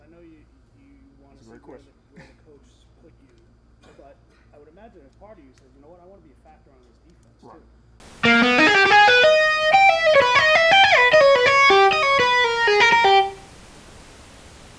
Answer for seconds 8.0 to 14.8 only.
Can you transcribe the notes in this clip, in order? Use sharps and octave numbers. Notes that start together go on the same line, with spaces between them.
A#3
B3
D#4
G#4
G4
G4
G#4
B4
D#5
G5
E5
D#5
C#5
B4
C#5
D#5
E5
G5
G#5
B4
D#5
C#5
B4
C#5
G4
D#5
C#5
B4
A#4
G#4
A#4
A#4
G4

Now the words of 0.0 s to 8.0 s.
I know you, you want to That's see where the, where the coach put you, but I would imagine if part of you says, you know what, I want to be a factor on this defense Right.